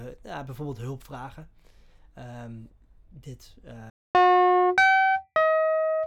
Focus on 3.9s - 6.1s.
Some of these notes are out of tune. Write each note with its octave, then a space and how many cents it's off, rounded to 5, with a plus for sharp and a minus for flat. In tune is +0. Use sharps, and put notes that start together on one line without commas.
F#4 -40
G5 -40
D#5 +30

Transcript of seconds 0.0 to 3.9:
ja, bijvoorbeeld hulpvragen. Ehm, dit, eh,